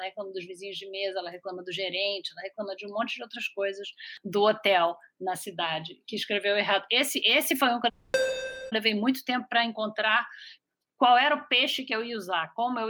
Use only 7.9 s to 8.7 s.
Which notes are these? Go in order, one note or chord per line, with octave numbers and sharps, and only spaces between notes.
C5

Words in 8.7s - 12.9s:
levei muito tempo para encontrar qual era o peixe que eu ia usar, como eu